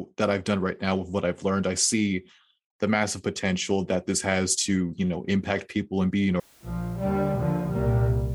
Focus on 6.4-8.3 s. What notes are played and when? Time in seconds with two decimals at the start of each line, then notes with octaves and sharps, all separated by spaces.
6.62 A#1 A#2 F3
6.99 D#2 D3 G3
7.35 D#2 D3 F3
7.71 C2 A#2 G3 A#3